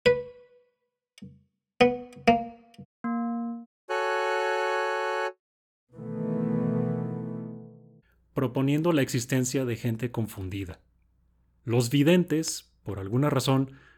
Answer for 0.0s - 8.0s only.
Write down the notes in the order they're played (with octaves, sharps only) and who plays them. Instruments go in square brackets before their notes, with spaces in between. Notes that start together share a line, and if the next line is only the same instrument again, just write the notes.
[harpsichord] B4
B3
A#3
[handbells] A#3
[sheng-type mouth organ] F#4 A4 C#5 G#5 F#6
[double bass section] B2 D#3 E3 A3 B3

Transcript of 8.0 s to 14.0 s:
proponiendo la existencia de gente confundida. Los videntes, por alguna razón,